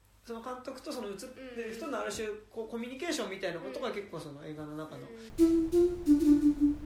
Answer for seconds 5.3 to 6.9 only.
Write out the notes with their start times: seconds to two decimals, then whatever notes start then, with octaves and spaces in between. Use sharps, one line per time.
5.38 E4
5.72 F4
6.06 D4
6.20 E4
6.25 D4
6.41 D4
6.58 D4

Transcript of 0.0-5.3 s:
その監督とその映ってる人のある種こうコミュニケーションみたいなことが結構その映画の中の